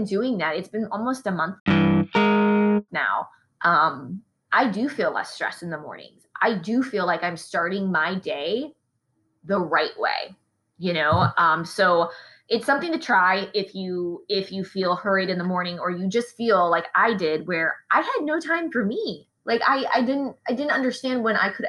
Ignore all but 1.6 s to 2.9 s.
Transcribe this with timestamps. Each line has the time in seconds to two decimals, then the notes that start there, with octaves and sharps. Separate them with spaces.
1.68 G2 E3
2.15 G#3 A#4